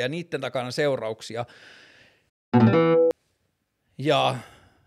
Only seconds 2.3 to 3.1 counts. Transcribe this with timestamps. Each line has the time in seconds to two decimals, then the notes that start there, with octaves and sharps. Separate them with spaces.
2.53 B2
2.60 A2
2.66 G3
2.73 E3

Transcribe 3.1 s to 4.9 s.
Ja